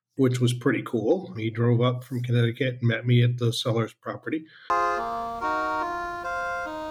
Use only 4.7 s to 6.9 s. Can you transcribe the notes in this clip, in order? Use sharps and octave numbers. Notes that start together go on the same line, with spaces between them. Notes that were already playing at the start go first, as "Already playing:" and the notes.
Already playing: F4 G#4 C5
A#3
D#4 F#4 A#4
F4
C5 F5
D#4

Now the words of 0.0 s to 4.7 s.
which was pretty cool. He drove up from Connecticut and met me at the seller's property.